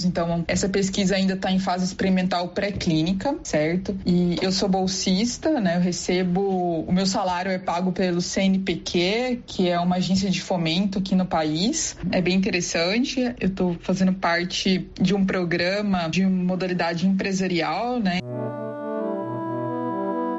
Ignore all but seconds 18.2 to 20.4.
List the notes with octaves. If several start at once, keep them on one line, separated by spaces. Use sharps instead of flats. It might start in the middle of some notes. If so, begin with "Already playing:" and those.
Already playing: B2
A3 D4
A3
A3
G3 E4
B2
B2
B3
G3
B3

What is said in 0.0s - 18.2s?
Então, essa pesquisa ainda está em fase experimental pré-clínica, certo? E eu sou bolsista, né? Eu recebo o meu salário é pago pelo CNPq, que é uma agência de fomento aqui no país. É bem interessante. Eu estou fazendo parte de um programa de modalidade empresarial, né?